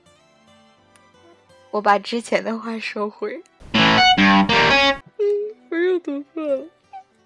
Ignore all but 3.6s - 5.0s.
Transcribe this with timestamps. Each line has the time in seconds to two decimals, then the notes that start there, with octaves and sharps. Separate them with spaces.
3.75 A2 E3
3.98 F#5
4.18 G2
4.49 G3 A#3
4.70 C#5 G#5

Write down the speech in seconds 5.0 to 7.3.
嗯，我又涂色了。